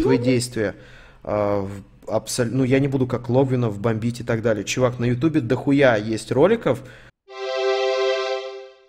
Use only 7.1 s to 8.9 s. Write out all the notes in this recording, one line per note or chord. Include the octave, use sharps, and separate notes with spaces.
G4 C5 E5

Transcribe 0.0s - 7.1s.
твои действия. А, абсолютно, ну, я не буду как Логвинов бомбить и так далее. Чувак, на ютубе дохуя есть роликов,